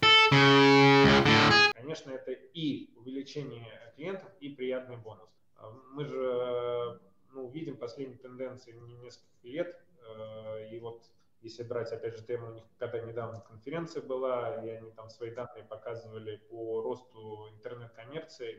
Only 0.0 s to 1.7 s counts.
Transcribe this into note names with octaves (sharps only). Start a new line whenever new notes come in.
A4
C#3
C#2 C#3
A2 D3
G#4